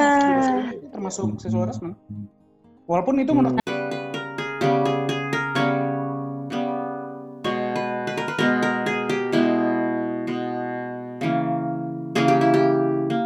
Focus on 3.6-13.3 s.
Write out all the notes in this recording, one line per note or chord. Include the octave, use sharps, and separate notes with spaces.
C#3 G3 B3 B4
B4
A#4
G#4
C#3 G3 B3 G4
G#4
G#4
A#4
C#3 G3 B3 C#5
C#3 G3 B3
B2 G#3 B3 C#5
B4
B4
A#4
B4
B2 G#3 B3 A#4
A#4
G#4
G4
B2 G#3 B3 E4
B2 G#3 B3
C#3 E3 A#3
C#3 E3 A#3 G#4
G4
E4
G4
A#3